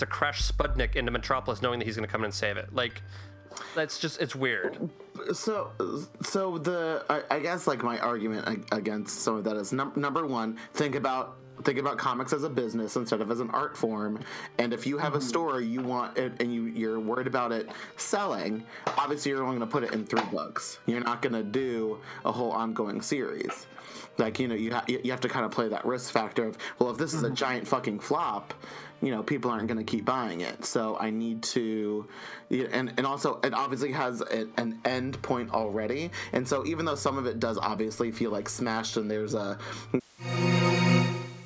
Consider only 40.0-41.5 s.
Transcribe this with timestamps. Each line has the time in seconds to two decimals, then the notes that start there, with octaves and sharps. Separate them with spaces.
40.16 B2 F3 A#5 D#6 C#7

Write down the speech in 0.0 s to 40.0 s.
to crash Sputnik into Metropolis, knowing that he's going to come in and save it. Like that's just it's weird. so so the I, I guess like my argument against some of that is num- number one think about think about comics as a business instead of as an art form. And if you have a mm-hmm. story you want it and you you're worried about it selling obviously you're only going to put it in three books. You're not going to do a whole ongoing series. Like you know you, ha- you have to kind of play that risk factor of well if this is a mm-hmm. giant fucking flop you know people aren't going to keep buying it. So i need to and and also it obviously has a, an end point already. And so even though some of it does obviously feel like smashed and there's a you